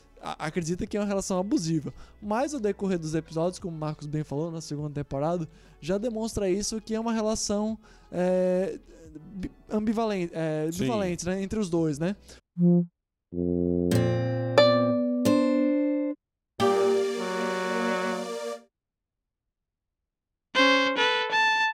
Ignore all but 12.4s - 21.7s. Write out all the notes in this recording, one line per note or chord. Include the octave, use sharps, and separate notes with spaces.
F3
F2
A#2 C4
B3 D5
D4 C5
A#2 A#3 G4 D5
F#3
C#4 C5
A4 B4
A5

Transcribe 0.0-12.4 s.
acredita que é uma relação abusiva. Mas o decorrer dos episódios, como o Marcos bem falou na segunda temporada, já demonstra isso que é uma relação é, bi- ambivalente, é, Sim. bivalente né, entre os dois, né?